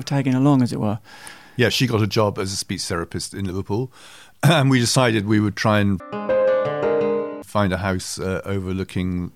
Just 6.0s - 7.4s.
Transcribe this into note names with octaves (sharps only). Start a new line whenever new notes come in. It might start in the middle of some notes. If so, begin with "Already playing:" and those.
Already playing: C4 D4
G#3
G#3 C5
D4
D3
G#3 A#4
G#3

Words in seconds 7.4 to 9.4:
find a house uh, overlooking